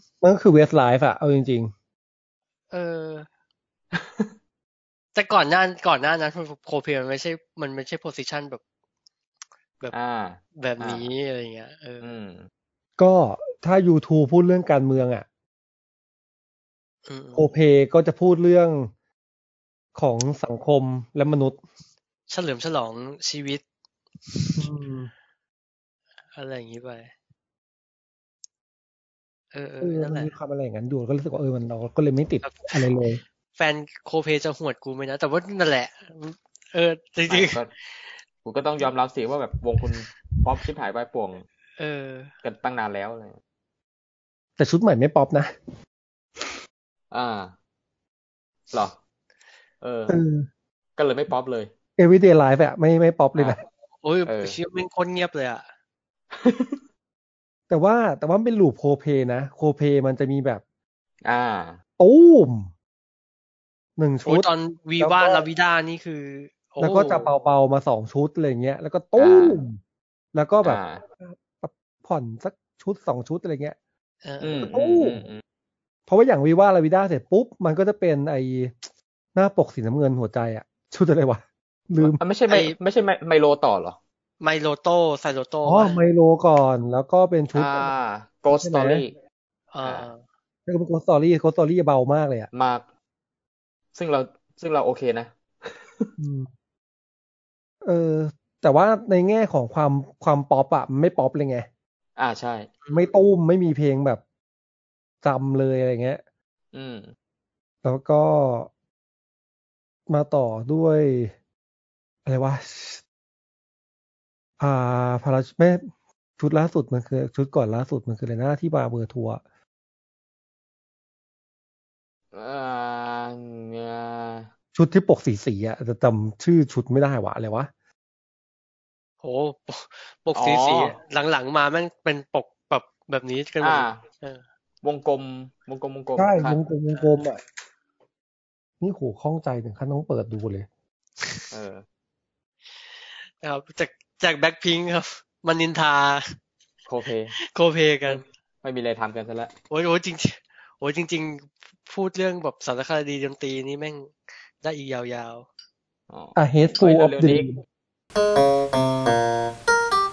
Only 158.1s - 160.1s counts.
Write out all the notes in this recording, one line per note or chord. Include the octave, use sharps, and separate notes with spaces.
G#3
C#3
C3
A#2
A#4
G4